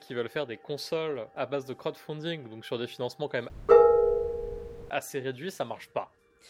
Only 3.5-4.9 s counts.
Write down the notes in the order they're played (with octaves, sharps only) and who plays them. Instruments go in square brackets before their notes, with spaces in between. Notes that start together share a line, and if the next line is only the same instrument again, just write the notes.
[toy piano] G#4 A#4 B4 E5 G#5